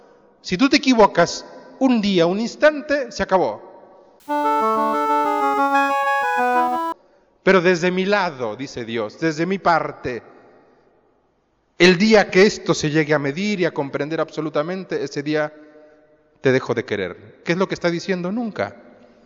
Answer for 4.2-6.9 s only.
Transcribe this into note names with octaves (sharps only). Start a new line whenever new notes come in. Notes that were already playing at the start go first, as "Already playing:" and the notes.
D4
A4
A3
D4
A4
D4
G#4
C#4
C#4
G#5
C#5
G#5
B4
B3
E4
E4